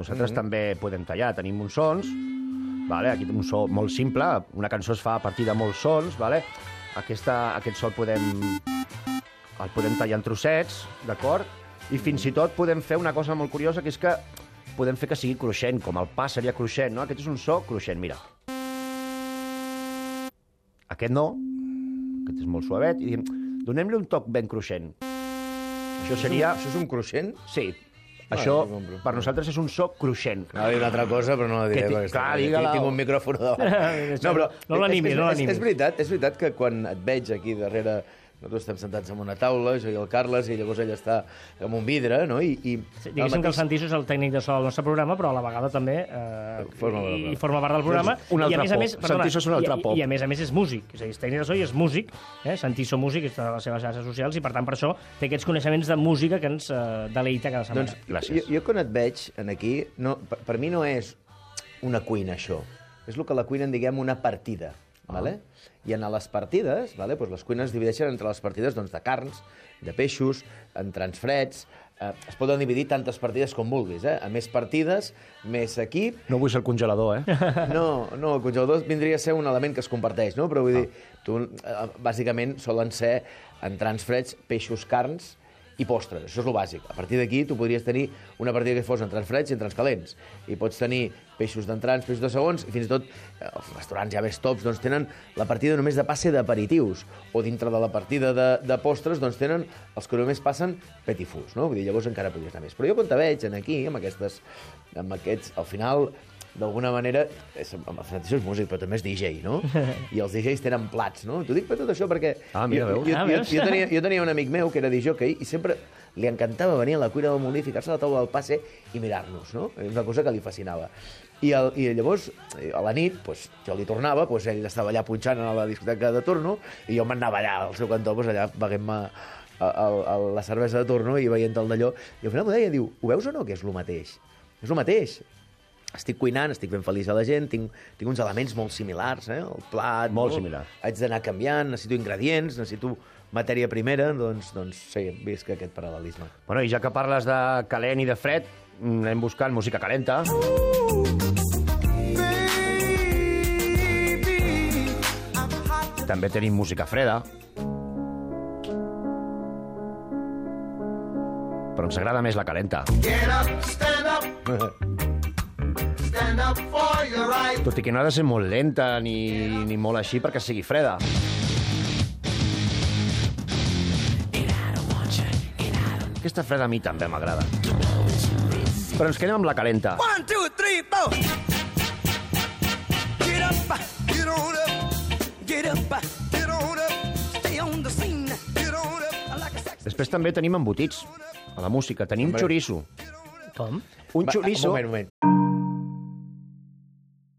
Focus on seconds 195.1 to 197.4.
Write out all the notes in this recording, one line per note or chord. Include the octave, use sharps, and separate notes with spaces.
C#3 F#3 D4 A#5